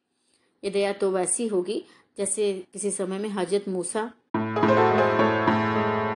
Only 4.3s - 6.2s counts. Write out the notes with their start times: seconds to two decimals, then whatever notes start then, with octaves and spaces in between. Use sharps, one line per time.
4.34 A2
4.56 G#4
4.63 A2
4.68 C5
4.77 F#4 A4
4.91 G#3
4.98 G#4 C5
5.19 A2 A4 C#5
5.47 A2
5.76 G#3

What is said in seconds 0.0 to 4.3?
ये दया तो वैसी होगी जैसे किसी समय में हज़रत मूसा